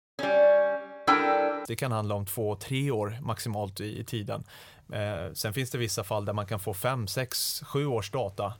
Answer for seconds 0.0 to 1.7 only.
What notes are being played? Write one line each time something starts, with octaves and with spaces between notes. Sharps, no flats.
G3 C#4
G3 D4 E4 A4 A#4 G5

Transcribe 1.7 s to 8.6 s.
Det kan handla om två, tre år maximalt i, tiden. Eh, sen finns det vissa fall där man kan få fem, sex, sju års data,